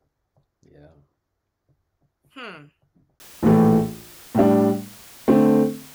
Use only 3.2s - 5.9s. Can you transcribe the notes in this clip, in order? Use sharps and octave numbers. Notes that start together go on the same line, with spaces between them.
A#1 A2 E3 A3
A2 G3 D4
D3 A3 C4